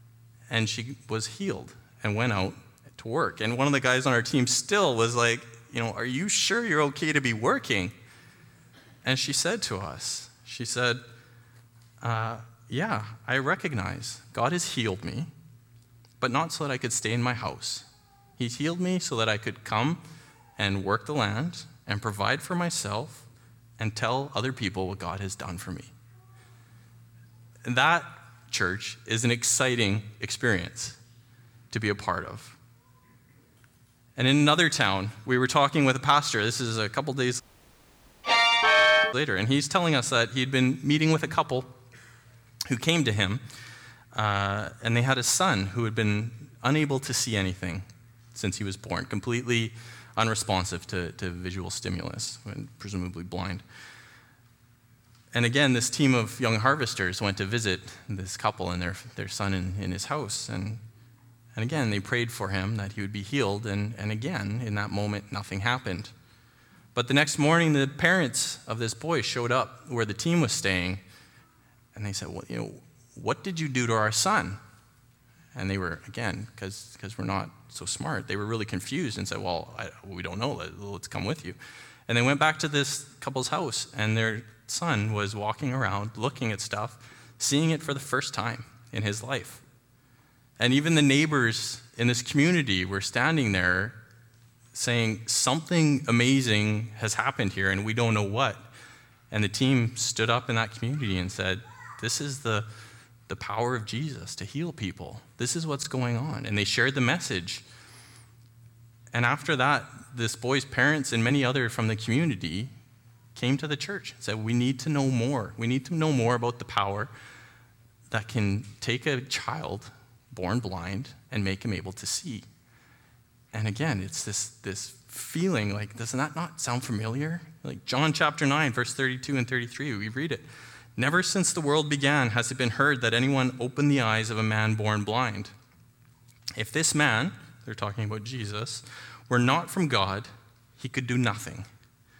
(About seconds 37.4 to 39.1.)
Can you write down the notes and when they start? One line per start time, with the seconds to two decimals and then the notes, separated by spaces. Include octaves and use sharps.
38.26 F5 A#5 D6
38.63 A4 D#5 G5 C#6 G6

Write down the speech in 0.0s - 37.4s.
And she was healed and went out to work. And one of the guys on our team still was like, You know, are you sure you're okay to be working? And she said to us, She said, uh, Yeah, I recognize God has healed me, but not so that I could stay in my house. He's healed me so that I could come and work the land and provide for myself and tell other people what God has done for me. And that, church, is an exciting experience to be a part of. And in another town, we were talking with a pastor, this is a couple days